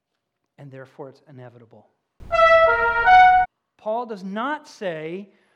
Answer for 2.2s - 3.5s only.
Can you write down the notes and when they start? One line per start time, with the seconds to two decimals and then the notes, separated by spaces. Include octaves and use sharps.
2.32 E5
2.67 A#4
3.05 F#5